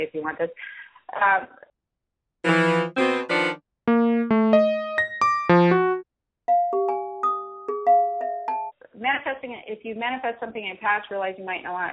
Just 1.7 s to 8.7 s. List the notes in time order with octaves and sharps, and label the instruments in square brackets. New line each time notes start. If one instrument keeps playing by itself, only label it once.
[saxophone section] E3 F3
B2 C4
D#3 F3 D4 B4 D5 F#5
[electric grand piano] A#3
A3
D#5
A#6
D6
F3
F#4
[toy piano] F5
G4
G#5
D#6
G#4
F5
E5
A5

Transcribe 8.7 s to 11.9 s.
manifesting if you manifest something in the past, realize you might not want